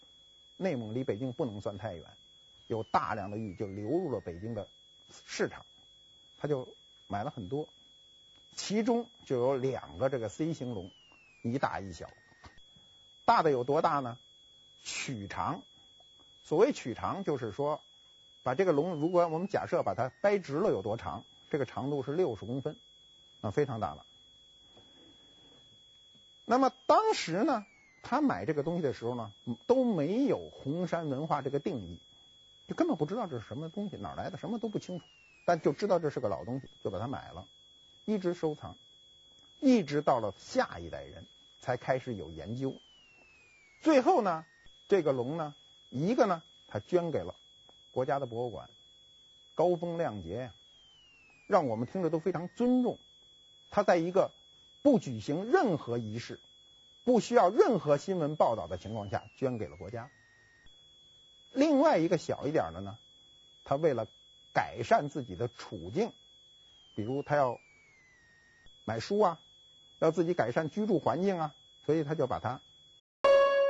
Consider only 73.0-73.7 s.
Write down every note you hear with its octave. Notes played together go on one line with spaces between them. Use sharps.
C#5